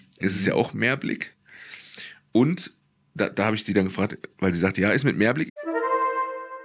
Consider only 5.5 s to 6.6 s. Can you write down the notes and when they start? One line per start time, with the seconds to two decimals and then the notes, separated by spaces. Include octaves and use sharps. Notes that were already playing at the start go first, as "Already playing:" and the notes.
5.57 D5
5.65 E4
5.73 A#4
5.82 C5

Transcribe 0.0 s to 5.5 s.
ist es ja auch Mehrblick. Und da, da habe ich sie dann gefragt, weil sie sagte, ja, ist mit Mehrblick.